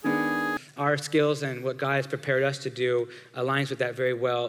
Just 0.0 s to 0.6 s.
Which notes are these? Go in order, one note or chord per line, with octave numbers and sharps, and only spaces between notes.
D#3 G#3 B3 D4 G#4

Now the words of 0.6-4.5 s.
our skills and what God has prepared us to do aligns with that very well